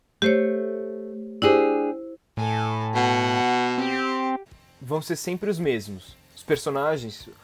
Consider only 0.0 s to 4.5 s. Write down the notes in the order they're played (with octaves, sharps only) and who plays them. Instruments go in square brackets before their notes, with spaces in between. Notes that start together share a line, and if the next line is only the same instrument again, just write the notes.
[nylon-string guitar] A3 [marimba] G4 C5 C#5
[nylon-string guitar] D4 G4 G#4 [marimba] E4 C5
[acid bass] A2 [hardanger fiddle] A4 G#5
[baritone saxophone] B2 [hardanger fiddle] F#5
[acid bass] C4 [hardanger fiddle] G4